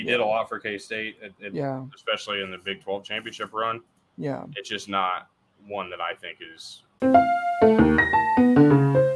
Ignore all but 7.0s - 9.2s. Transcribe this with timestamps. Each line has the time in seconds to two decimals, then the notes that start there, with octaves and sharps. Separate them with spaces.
7.02 C4
7.14 F5
7.62 A3
7.79 D#2
7.98 A#6
8.13 A5
8.37 B3
8.56 D3
8.70 C#3
8.95 C5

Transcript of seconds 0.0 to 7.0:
did a lot for K State, Yeah, especially in the Big Twelve championship run. yeah, It's just not one that I think is